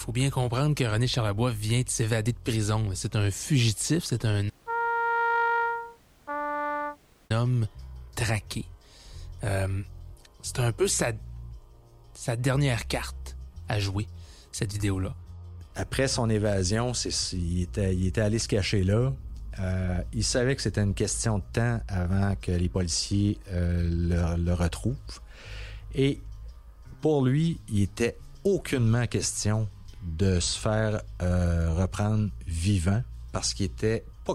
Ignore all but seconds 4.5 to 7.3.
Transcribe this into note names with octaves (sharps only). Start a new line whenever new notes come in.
A#4
D4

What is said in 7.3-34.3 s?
homme traqué. Euh, c'est un peu sa, sa dernière carte à jouer, cette vidéo-là. Après son évasion, il, était, allé se cacher là. Euh, il savait que c'était une question de temps avant que les policiers euh, le, retrouvent. Et pour lui, il était aucunement question de se faire euh, reprendre vivant parce qu'il était pas